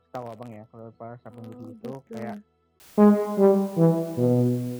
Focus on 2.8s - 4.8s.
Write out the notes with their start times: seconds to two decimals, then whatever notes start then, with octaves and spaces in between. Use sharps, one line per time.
2.98 G#3
3.38 G3
3.78 E3
4.18 B2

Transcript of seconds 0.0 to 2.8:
tahu abang ya kalau pas apa Oh, itu gitu. kayak